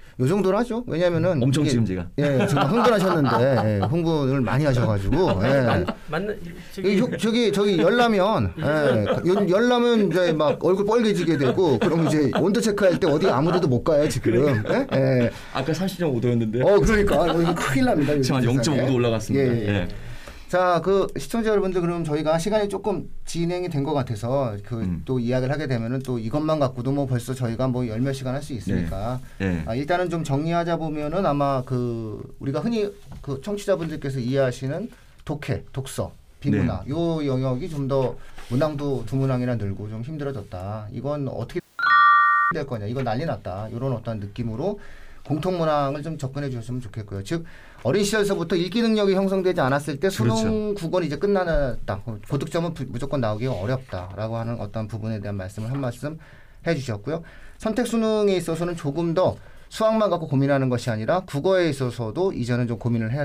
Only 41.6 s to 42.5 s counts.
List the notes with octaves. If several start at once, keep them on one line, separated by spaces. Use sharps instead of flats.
D6 F6 F#6 A#6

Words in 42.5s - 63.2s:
될 거냐? 이건 난리 났다. 이런 어떤 느낌으로 공통 문항을 좀 접근해 주셨으면 좋겠고요. 즉 어린 시절서부터 읽기 능력이 형성되지 않았을 때 수능 그렇죠. 국어는 이제 끝나다. 고득점은 부- 무조건 나오기가 어렵다라고 하는 어떤 부분에 대한 말씀을 한 말씀 해주셨고요. 선택 수능에 있어서는 조금 더 수학만 갖고 고민하는 것이 아니라 국어에 있어서도 이제는 좀 고민을 해야